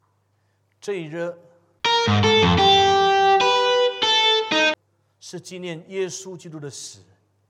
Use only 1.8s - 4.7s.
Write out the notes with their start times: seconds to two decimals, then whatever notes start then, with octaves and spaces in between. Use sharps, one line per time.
1.85 A#4
2.07 G#2
2.24 A4
2.43 F2
2.58 G4
3.41 B4
4.03 A4
4.52 D#4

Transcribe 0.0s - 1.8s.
这一日